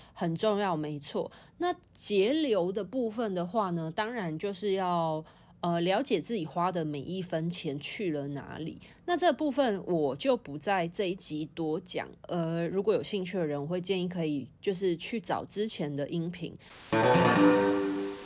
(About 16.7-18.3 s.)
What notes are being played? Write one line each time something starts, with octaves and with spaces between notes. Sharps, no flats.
A2
B2
F2
A#2
G2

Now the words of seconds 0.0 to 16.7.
很重要，没错。那节流的部分的话呢，当然就是要。呃，了解自己花的每一分钱去了哪里。那这部分我就不在这一集多讲。呃，如果有兴趣的人，我会建议可以就是去找之前的音频。